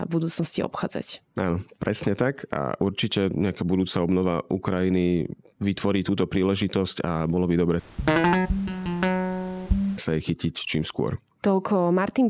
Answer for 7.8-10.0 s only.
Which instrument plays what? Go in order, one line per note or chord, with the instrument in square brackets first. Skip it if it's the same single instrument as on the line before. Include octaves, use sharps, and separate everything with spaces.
[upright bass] C#3
D#3
E3
F3
F#3
G3
F#3
F3
F#3
G3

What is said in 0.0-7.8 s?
v budúcnosti obchádzať. Áno, presne tak a určite nejaká budúca obnova Ukrajiny vytvorí túto príležitosť a bolo by dobre